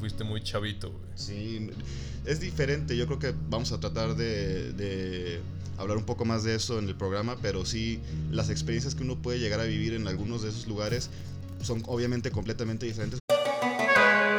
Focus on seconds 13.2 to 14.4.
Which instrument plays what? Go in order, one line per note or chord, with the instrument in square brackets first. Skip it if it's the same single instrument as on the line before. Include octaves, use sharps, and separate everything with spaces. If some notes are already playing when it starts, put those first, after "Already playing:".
[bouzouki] D4
C#4
B3
A3
[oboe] C#5
[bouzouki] G#3 [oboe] B4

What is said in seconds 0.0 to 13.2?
fuiste muy chavito, güey. Sí, es diferente. Yo creo que vamos a tratar de, de, hablar un poco más de eso en el programa, pero sí, las experiencias que uno puede llegar a vivir en algunos de esos lugares son obviamente completamente diferentes